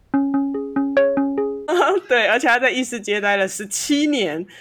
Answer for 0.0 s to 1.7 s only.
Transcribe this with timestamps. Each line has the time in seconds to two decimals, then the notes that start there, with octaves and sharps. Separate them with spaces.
0.14 C#4
0.34 C#4
0.54 G#4
0.76 C#4
0.97 G#4 C#5
1.17 C#4
1.38 G#4